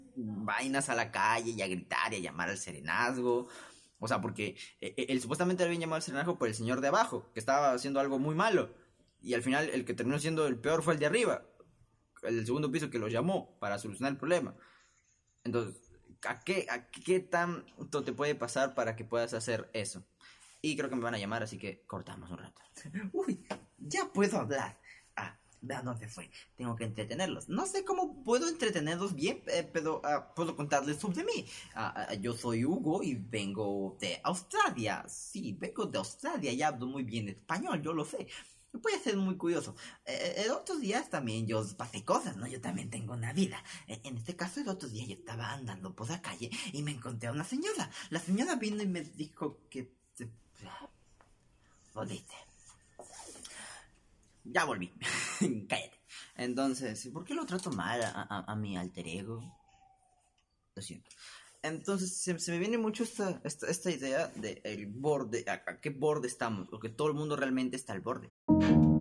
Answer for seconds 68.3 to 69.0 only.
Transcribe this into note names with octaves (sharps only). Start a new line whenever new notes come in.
F1 D#4
D#2 D#3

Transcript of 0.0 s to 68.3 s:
vainas a la calle y a gritar y a llamar al serenazgo o sea, porque eh, él, supuestamente le habían llamado al serenazgo por el señor de abajo, que estaba haciendo algo muy malo. Y al final el que terminó siendo el peor fue el de arriba, el segundo piso que lo llamó para solucionar el problema. Entonces, ¿a qué, a qué tanto te puede pasar para que puedas hacer eso? Y creo que me van a llamar, así que cortamos un rato. Uy, ya puedo hablar a dónde fue. Tengo que entretenerlos. No sé cómo puedo entretenerlos bien, eh, pero ah, puedo contarles sobre mí. Ah, ah, yo soy Hugo y vengo de Australia. Sí, vengo de Australia y hablo muy bien español, yo lo sé. Puede ser muy curioso. Eh, el otros días también yo pasé cosas, ¿no? Yo también tengo una vida. Eh, en este caso, el otro día yo estaba andando por la calle y me encontré a una señora. La señora vino y me dijo que... Jodiste ya volví. Cállate. Entonces, ¿por qué lo trato mal a, mi alter ego? Lo siento. Entonces se, se me viene mucho esta, esta, esta idea de el borde, a, qué borde estamos, o que todo el mundo realmente está al borde.